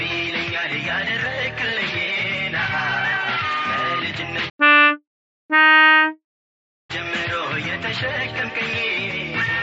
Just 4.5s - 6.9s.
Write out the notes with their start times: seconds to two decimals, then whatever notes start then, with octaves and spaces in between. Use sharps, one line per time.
4.61 D4
5.52 D#4